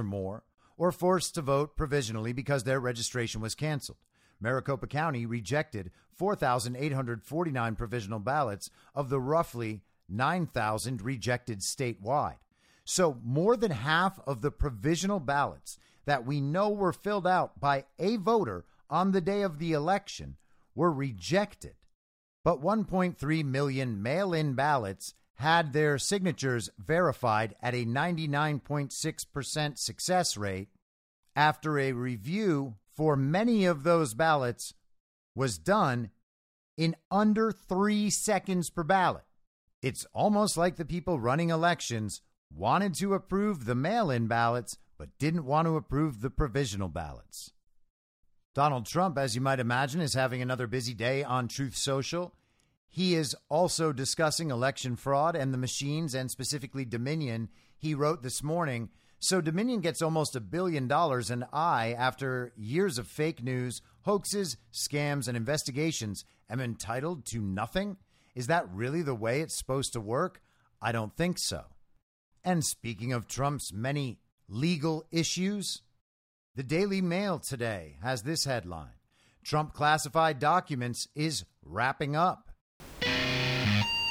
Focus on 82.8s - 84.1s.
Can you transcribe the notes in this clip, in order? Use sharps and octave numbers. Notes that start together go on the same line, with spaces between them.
C3 B4
G#2
A#5